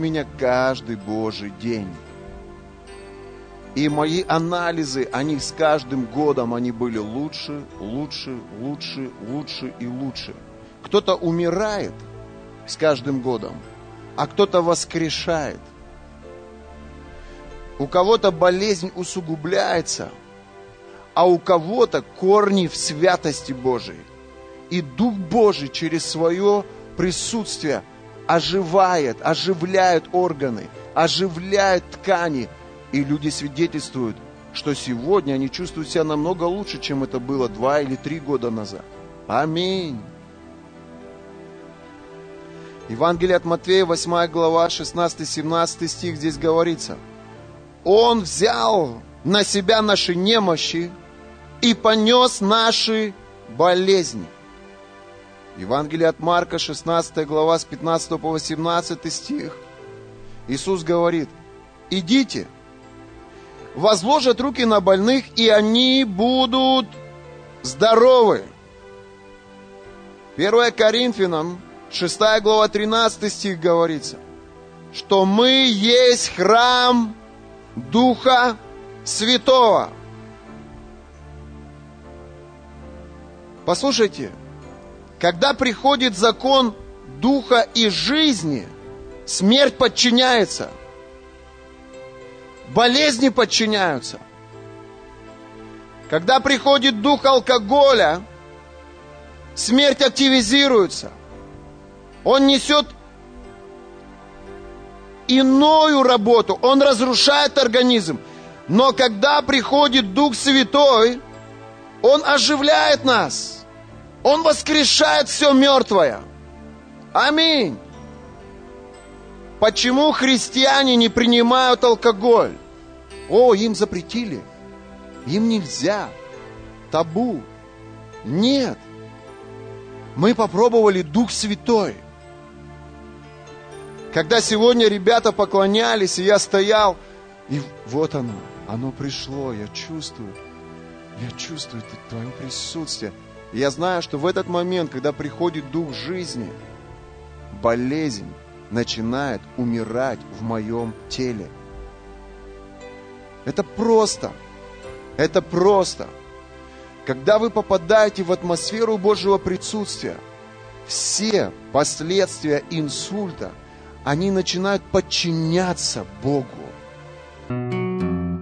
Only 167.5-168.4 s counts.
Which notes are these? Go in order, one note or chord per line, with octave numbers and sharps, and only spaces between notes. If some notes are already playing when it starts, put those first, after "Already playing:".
Already playing: B2 F#4
F#3
F2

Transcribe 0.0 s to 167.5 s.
меня каждый Божий день. И мои анализы, они с каждым годом, они были лучше, лучше, лучше, лучше и лучше. Кто-то умирает с каждым годом, а кто-то воскрешает. У кого-то болезнь усугубляется, а у кого-то корни в святости Божией. И Дух Божий через свое присутствие оживает, оживляет органы, оживляет ткани– и люди свидетельствуют, что сегодня они чувствуют себя намного лучше, чем это было два или три года назад. Аминь. Евангелие от Матфея, 8 глава, 16-17 стих здесь говорится. Он взял на себя наши немощи и понес наши болезни. Евангелие от Марка, 16 глава, с 15 по 18 стих. Иисус говорит, идите, возложат руки на больных, и они будут здоровы. 1 Коринфянам, 6 глава, 13 стих говорится, что мы есть храм Духа Святого. Послушайте, когда приходит закон Духа и жизни, смерть подчиняется– болезни подчиняются. Когда приходит дух алкоголя, смерть активизируется. Он несет иную работу, он разрушает организм. Но когда приходит Дух Святой, Он оживляет нас. Он воскрешает все мертвое. Аминь. Почему христиане не принимают алкоголь? О, им запретили. Им нельзя. Табу. Нет. Мы попробовали Дух Святой. Когда сегодня ребята поклонялись, и я стоял, и вот оно, оно пришло, я чувствую, я чувствую твое присутствие. И я знаю, что в этот момент, когда приходит Дух жизни, болезнь начинает умирать в моем теле– это просто. Это просто. Когда вы попадаете в атмосферу Божьего присутствия, все последствия инсульта, они начинают подчиняться Богу.